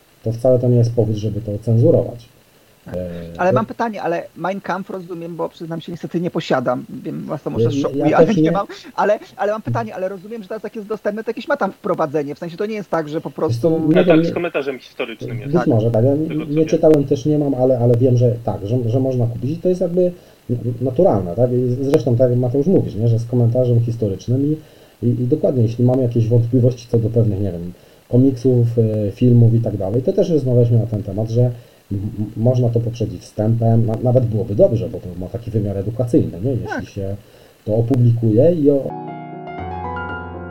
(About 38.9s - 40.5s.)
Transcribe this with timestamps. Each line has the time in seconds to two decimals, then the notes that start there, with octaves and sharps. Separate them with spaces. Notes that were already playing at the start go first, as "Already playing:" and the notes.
Already playing: B2 D#3 F#3 F#5 G#5
39.08 F#3 F5
39.33 F#3
39.47 F5
39.58 F2 F#5
39.71 G#5
39.84 B3 B5
39.96 F6
40.09 F2 F6
40.34 F3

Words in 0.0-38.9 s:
to wcale to nie jest powód, żeby to cenzurować. E, ale mam pytanie, ale Mein Kampf rozumiem, bo przyznam się, niestety nie posiadam. Wiem, was to może szokuje, ja, ale nie, nie, mam. Ale, ale mam pytanie, ale rozumiem, że teraz jak jest dostępne, to jakieś ma tam wprowadzenie. W sensie to nie jest tak, że po prostu. Nie, tak, z komentarzem historycznym jest. Być tak. może, tak. Ja nie czytałem, też nie mam, ale, ale wiem, że tak, że, że można kupić i to jest jakby naturalne, tak? Zresztą tak jak Mateusz mówisz, nie? że z komentarzem historycznym i, i, i dokładnie, jeśli mamy jakieś wątpliwości co do pewnych, nie wiem, komiksów, e, filmów i tak dalej, to też rozmawialiśmy na ten temat, że można to poprzedzić wstępem, nawet byłoby dobrze, bo to ma taki wymiar edukacyjny, nie? jeśli tak. się to opublikuje i